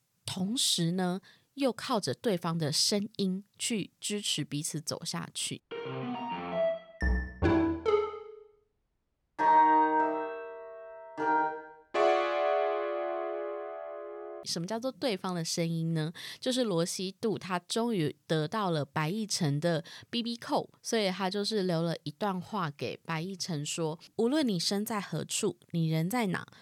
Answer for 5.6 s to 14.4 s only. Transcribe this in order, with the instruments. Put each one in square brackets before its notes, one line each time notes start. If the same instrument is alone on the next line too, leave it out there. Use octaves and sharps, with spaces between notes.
[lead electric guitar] A#4
C3
B3
A#5
F2
E5
[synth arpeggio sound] B1 A6
E2 D#3 D4 E4
G#4 A4
[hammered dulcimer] D#3 D#4 A#5 C#6
E5
D#3 A#4 G5
[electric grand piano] F4 G#4 D5 E5 F#5 C#6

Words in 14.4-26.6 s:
什么叫做对方的声音呢？就是罗西度他终于得到了白亦辰的 B B 扣，所以他就是留了一段话给白亦辰说：“无论你身在何处，你人在哪，